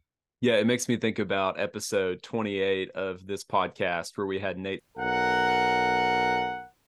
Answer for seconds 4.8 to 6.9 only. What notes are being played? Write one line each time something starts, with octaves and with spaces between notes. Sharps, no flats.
B1 A#4 F#5